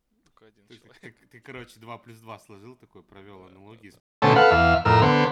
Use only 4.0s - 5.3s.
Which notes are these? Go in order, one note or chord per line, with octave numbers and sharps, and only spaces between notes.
B2 D3 A3 C#4 C5 A5
A4 B4 F5 F#5
E2 E5 F5
F2 A2 A#4 E6
D3 B3 C5